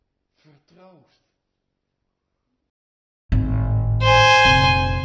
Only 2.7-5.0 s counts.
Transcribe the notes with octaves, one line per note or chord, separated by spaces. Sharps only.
G#1 A2
C5 G#5
F1 A#1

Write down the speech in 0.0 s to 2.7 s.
vertroost.